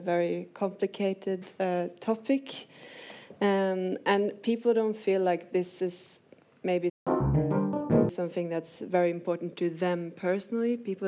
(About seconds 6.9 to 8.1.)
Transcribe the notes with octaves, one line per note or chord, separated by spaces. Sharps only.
C4 D#4 F4 F#4 A4
C#2
D3 D#3
G3 D4 A#4 C5
D4
A#2 D#3 F3 G#3 A3 B3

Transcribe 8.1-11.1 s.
something that's very important to them personally. People